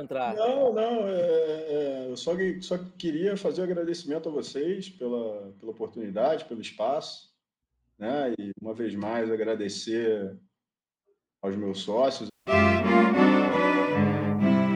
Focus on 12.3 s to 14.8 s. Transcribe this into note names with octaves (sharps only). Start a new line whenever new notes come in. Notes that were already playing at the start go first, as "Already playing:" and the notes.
F#2 G#3 F4 G4 E5
G3 A3 A#3 C#4 F4
G3 C4 D4 D#4 F#4 A4
F#3 D4 D#4 B4
G#2 D3
C3 G3 E4